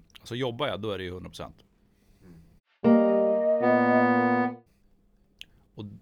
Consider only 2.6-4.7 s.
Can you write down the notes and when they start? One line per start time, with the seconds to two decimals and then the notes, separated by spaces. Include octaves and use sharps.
2.84 G3 A#3 D#5
3.61 A#2 B3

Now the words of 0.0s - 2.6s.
alltså jobbar jag då är det ju 100%.